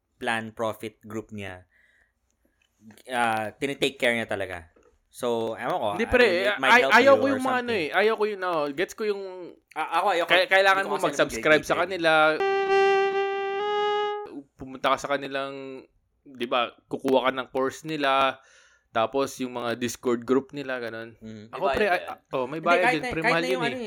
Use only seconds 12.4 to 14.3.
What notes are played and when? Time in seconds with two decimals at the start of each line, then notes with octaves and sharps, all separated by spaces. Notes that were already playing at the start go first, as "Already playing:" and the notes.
Already playing: G4
12.69 G4
13.14 G4
13.60 G#4